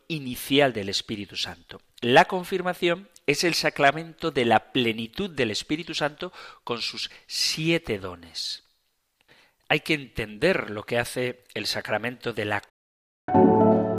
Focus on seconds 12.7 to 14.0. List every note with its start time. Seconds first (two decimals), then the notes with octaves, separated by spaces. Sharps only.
13.28 F#5
13.34 A2 F#3 A3 A5
13.60 E5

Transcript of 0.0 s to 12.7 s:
inicial del Espíritu Santo. La confirmación es el sacramento de la plenitud del Espíritu Santo con sus siete dones hay que entender lo que hace el sacramento de la